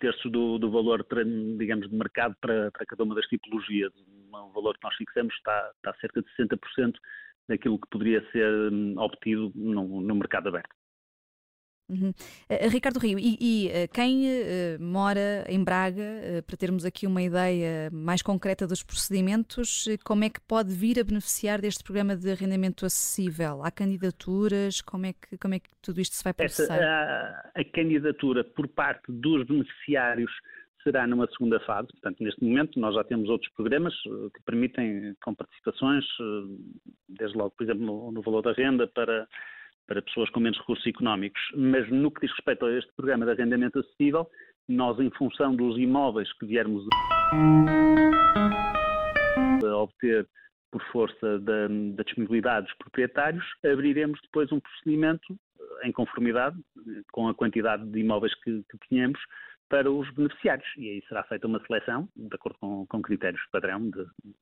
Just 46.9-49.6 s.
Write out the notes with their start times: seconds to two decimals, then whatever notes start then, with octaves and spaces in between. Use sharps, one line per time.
46.92 B5
47.11 E5
47.32 D#3
47.67 D#4
47.97 D#4
48.13 E5
48.36 G#3
48.52 G#5
48.75 D#5
49.16 D5
49.37 C4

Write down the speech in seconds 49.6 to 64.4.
a obter por força da, da disponibilidade dos proprietários, abriremos depois um procedimento em conformidade com a quantidade de imóveis que, que para os beneficiários. E aí será feita uma seleção, de acordo com, com critérios padrão, de,